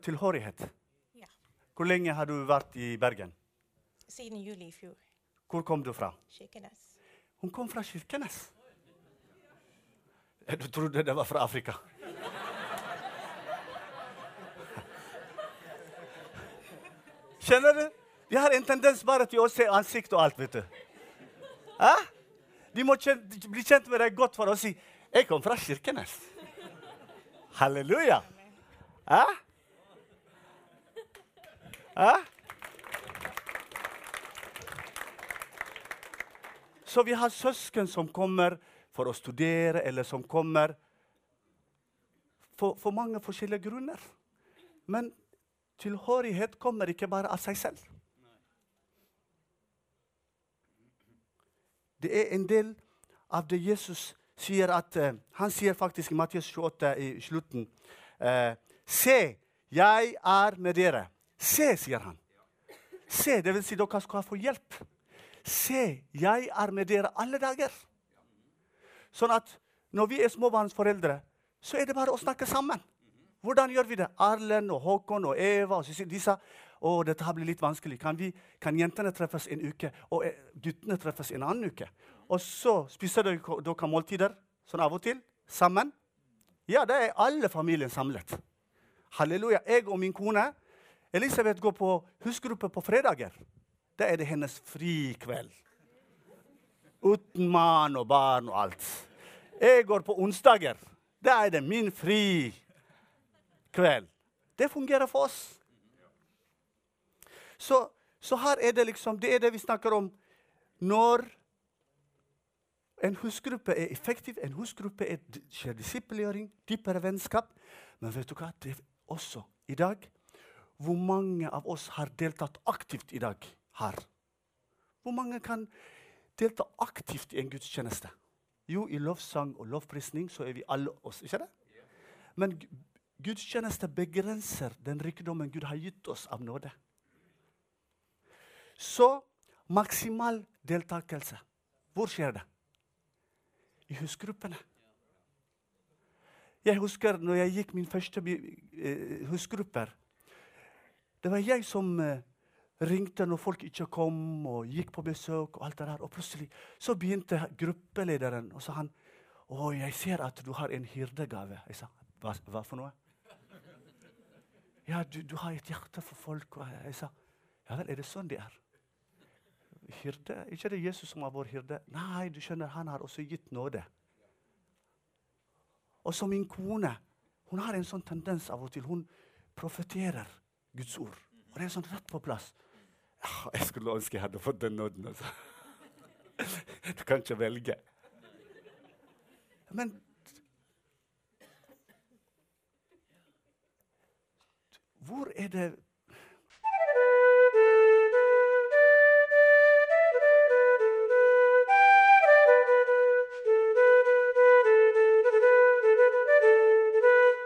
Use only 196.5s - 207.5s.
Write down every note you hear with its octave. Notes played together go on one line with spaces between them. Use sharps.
A5
G5
E5
D5
B4
A4
B4
D5
D5
E5
B4
D5
B4
A4
B4
G5
E5
D5
B4
B4
B4
A4
B4
B4
B4
A4
A4
B4
A4
B4
A4
B4
B4
D5
A4
A4
B4